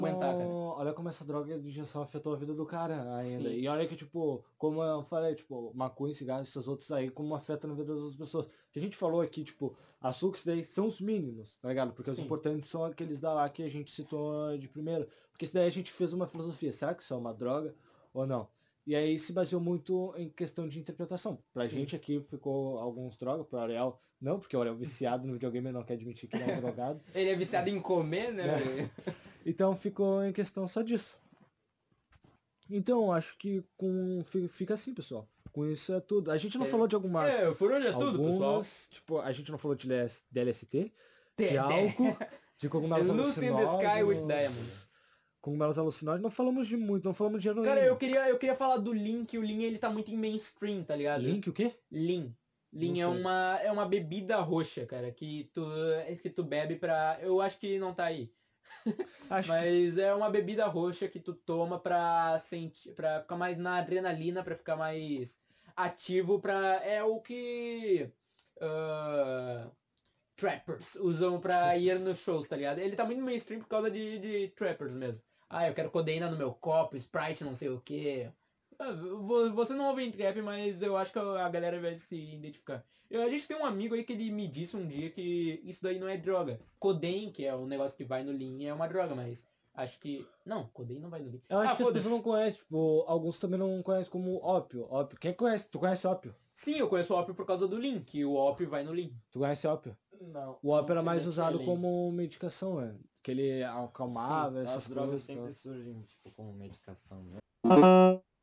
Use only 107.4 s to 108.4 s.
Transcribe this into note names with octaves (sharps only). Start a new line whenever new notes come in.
A#2
F#3
D3
F#3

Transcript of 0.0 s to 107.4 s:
aguentar, cara. olha como essa droga de injeção afetou a vida do cara ainda. Sim. E olha que, tipo, como eu falei, tipo, maconha, cigarro, esses outros aí, como afeta na vida das outras pessoas. Que a gente falou aqui, tipo, açúcares daí são os mínimos, tá ligado? Porque os Sim. importantes são aqueles da lá que a gente citou de primeiro. Porque isso daí a gente fez uma filosofia, será que isso é uma droga ou não? E aí se baseou muito em questão de interpretação. Pra Sim. gente aqui ficou alguns drogas, pro Ariel não, porque o Ariel é viciado no videogame não quer admitir que ele é um drogado. Ele é viciado em comer, né? velho? Então ficou em questão só disso. Então, acho que com fi- fica assim, pessoal. Com isso é tudo. A gente não É. falou de algumas. É, por hoje é tudo, algumas, pessoal. Tipo, a gente não falou de LS DLST, de álcool, de cogumelos Lucy in the Sky with. Diamonds. Cogumelos alucinógenos. Não falamos de muito, não falamos de heroína. Cara, eu queria, eu queria falar do Lean, que o Lean ele tá muito em mainstream, tá ligado? Link o quê? Lean. Lean Não é uma, é uma bebida roxa, cara, que tu, que tu bebe pra... Eu acho que não tá aí. Acho Mas é uma bebida roxa que tu toma pra sentir, para ficar mais na adrenalina, pra ficar mais ativo, pra é o que ah, trappers usam pra ir nos shows, tá ligado? Ele tá muito mainstream por causa de, de trappers mesmo. Ah, eu quero codeína no meu copo, Sprite, não sei o que. Você não ouve em trap, mas eu acho que a galera vai se identificar. Eu- a gente tem um amigo aí que ele me disse um dia que isso daí não é droga. Codein, que é o negócio que vai no Lean, é uma droga, mas acho que... Não, Codein não vai no Lean. Eu acho ah, que as pessoas não conhecem, tipo, alguns também não conhecem como ópio. Ópio. Quem conhece? Tu conhece ópio? Sim, eu conheço o ópio por causa do Lean, que o ópio vai no Lean. Tu conhece ópio? Não. O ópio era mais nem usado é como medicação, né? Que ele acalmava, Sim, essas as drogas coisas. sempre então. surgem, tipo, como medicação, É?